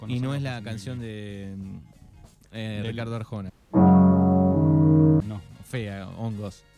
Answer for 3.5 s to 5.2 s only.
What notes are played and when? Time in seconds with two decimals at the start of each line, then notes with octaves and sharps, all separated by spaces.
3.74 F#2 C#3 F#3 G#3 C#4
4.13 F#3
4.53 D#3